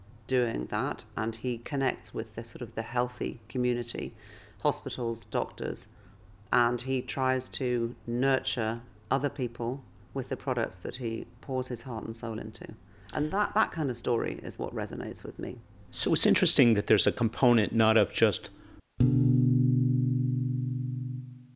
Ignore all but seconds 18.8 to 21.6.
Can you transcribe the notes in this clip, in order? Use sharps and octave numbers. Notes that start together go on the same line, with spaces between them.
B2 D3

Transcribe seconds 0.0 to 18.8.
doing that, and he connects with the sort of the healthy community, hospitals, doctors, and he tries to nurture other people with the products that he pours his heart and soul into. And that, that kind of story is what resonates with me. So it's interesting that there's a component not of just